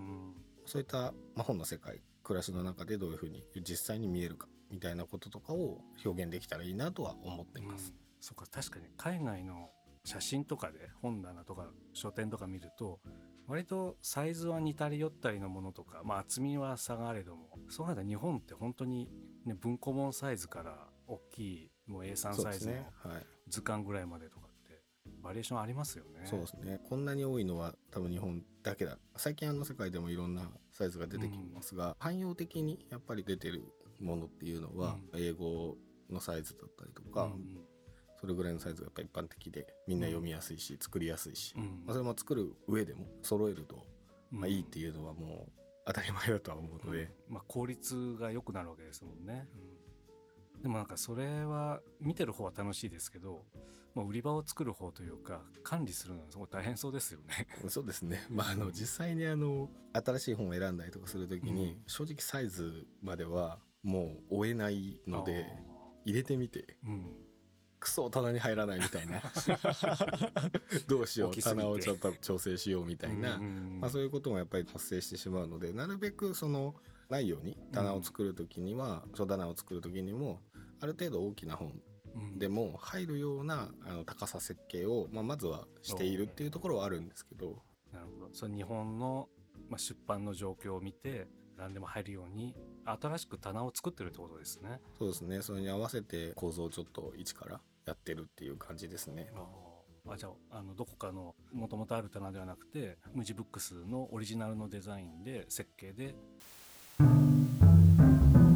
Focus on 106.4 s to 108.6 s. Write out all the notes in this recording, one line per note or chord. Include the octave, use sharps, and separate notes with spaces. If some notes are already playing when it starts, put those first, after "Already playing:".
B2 D3
F#2 E3
D2 D3 G3 C4
C#2
B2 E3 F3 B3